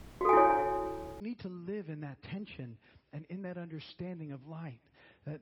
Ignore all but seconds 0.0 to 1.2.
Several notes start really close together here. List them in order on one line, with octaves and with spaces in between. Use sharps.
F#4 A4 G#5 E4 C#5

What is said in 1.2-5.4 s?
need to live in that tension and in that understanding of light, uh,